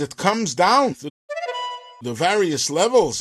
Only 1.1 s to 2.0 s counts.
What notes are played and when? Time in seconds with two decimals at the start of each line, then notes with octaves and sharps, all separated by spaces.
1.29 D5
1.35 E5
1.41 F5
1.47 B4
1.53 B5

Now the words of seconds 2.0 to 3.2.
the various levels